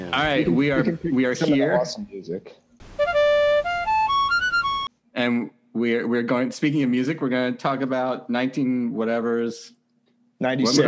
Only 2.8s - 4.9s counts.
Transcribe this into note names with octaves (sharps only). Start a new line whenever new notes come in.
D5
F5
D5
F5
A5
C#6
F6
F#6
F6
C#6